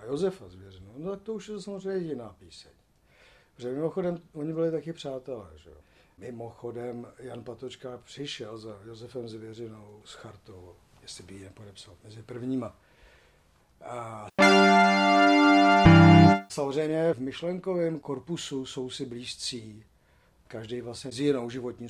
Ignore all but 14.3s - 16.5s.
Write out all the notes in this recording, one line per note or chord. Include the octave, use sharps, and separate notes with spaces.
G3 D4 F5
G2 E3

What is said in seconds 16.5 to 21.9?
samozřejmě v myšlenkovém korpusu jsou si blízcí, každý vlastně s jinou životní